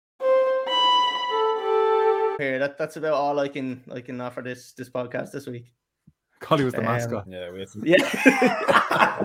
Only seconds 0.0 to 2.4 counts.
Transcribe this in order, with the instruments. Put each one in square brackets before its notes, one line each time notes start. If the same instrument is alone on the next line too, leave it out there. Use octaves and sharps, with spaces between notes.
[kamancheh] C5
B5
A4
G4 A4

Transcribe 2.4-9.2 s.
here. That that's about all I can I can offer this this podcast this week. Collie was the Um, mascot. Yeah, we Yeah.